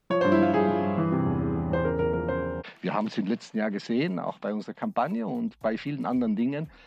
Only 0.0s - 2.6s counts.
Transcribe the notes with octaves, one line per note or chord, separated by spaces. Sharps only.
F3 C#5
G2 C5
E4
F3 F4
G2 G#4
F3
G2
E3
C3
E2
E2
E2
E2 C5
C#3 A#4
E2 A#4
F3 A#4
C#3 C5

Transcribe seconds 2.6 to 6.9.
wir haben es im letzten Jahr gesehen, auch bei unserer Kampagne und bei vielen anderen Dingen